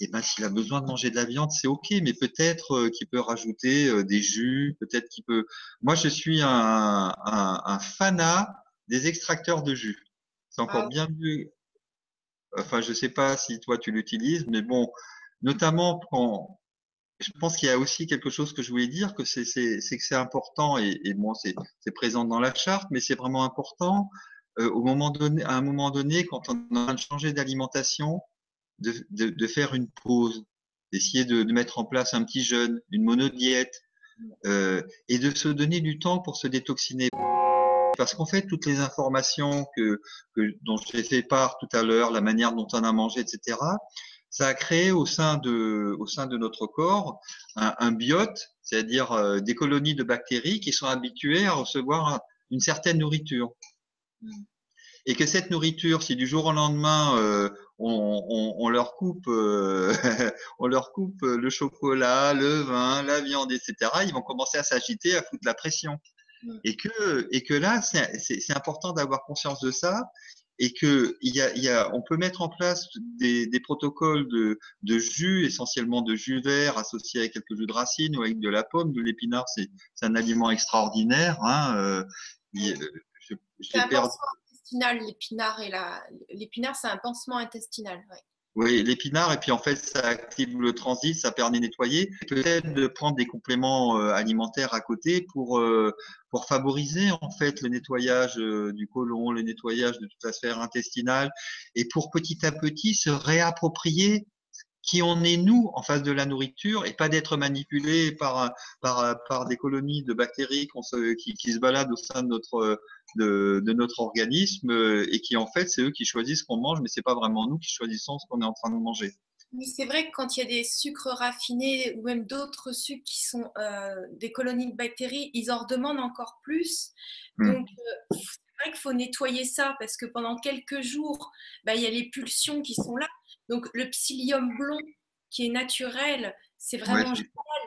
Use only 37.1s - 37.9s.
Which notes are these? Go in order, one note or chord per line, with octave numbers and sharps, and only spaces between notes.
F#4 C5 C#5 G#5